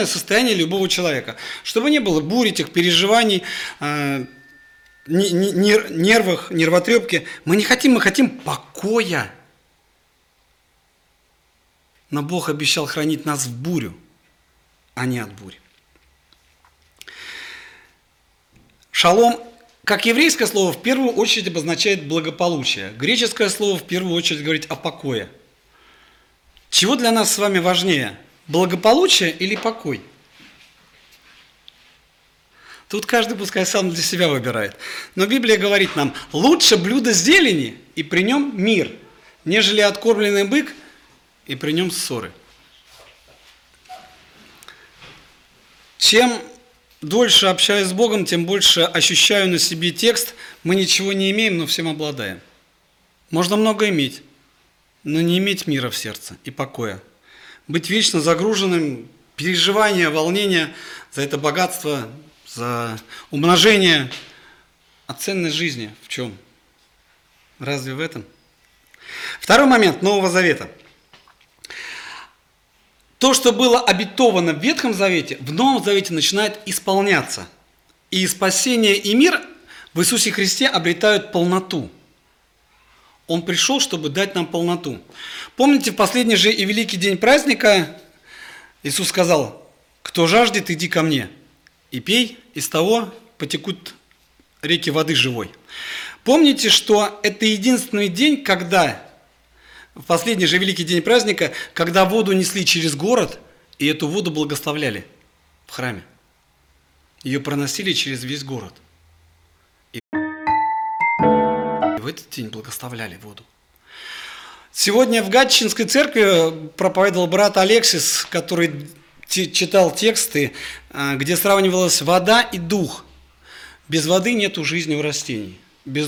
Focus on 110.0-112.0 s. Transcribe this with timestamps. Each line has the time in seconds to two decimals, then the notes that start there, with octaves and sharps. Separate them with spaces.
110.13 D#4 A6
110.47 A5 B6
111.00 A#5 C7
111.19 D#2 D3 A3 B4 A5
111.82 D#4 E5 F#5